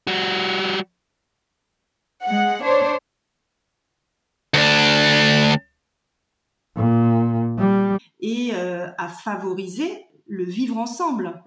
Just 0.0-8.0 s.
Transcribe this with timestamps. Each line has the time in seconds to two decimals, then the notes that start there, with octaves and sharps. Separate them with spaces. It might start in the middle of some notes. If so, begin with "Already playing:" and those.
0.07 G3 F#4
2.24 G#3 F#5
2.62 D4 C5 C#5
4.54 D2 D4
6.75 A#2
7.58 G3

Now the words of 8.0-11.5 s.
et euh, à favoriser le vivre ensemble.